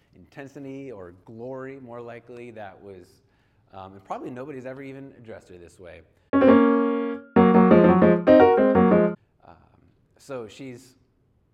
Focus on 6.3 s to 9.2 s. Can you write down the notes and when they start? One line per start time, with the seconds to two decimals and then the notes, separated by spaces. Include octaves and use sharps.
6.33 C#4
6.41 C4
6.47 A#3 C#4
7.36 F#3 A#3
7.54 F#3 A#3
7.71 F3 G#3
7.84 F3
7.89 F#3
8.02 F3 G#3
8.27 C4 D#4
8.40 F#4 A#4
8.57 G#3 C4
8.75 F#3 A#3
8.91 F3 G#3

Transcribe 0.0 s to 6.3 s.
intensity or glory, more likely, that was, um, and probably nobody's ever even addressed her this way.